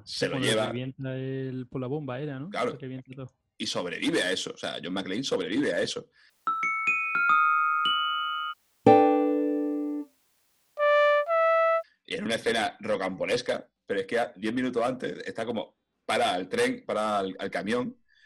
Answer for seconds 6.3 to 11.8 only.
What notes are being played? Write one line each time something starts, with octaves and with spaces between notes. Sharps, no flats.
E6
C#7
D#7
F6
D#6
F#7
D4 A4 B4 G5
D5
E5